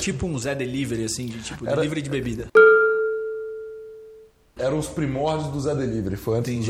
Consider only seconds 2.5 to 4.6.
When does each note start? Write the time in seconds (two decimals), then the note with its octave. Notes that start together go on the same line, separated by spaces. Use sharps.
2.55 A4 F6